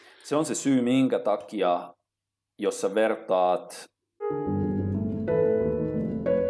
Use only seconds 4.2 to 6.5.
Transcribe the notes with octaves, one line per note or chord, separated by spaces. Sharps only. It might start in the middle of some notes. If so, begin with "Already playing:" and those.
Already playing: G#4 A#4
D3
G1
G1
G1
A2
A2
E3 A4 B4
A2
D#2
D#3
F1
F1
B4 C#5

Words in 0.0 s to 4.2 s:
Se on se syy, minkä takia, jos sä vertaat